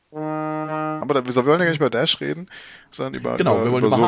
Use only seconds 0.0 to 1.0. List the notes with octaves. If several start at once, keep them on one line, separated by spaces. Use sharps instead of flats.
D#3
D#3